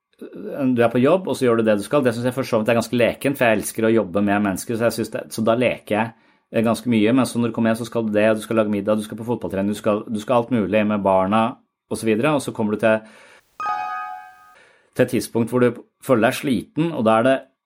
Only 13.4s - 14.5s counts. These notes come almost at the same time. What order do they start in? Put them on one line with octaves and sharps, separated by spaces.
D#6 G6 G#5 F#5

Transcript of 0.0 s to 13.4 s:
du er på jobb, og så gjør du det du skal. Det syns jeg for så vidt er ganske lekent, for jeg elsker å jobbe med mennesker, så, det, så da leker jeg ganske mye. Men så når du kommer hjem, så skal du det, du skal lage middag, du skal på fotballtrening, du skal, du skal alt mulig med barna osv., og, så og så kommer du til,